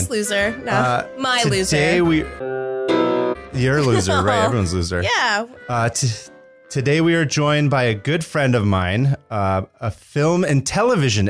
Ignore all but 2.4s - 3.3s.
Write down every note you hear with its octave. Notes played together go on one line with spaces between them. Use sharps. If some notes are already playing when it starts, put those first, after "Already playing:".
Already playing: C3
B2 F#3 B3 E4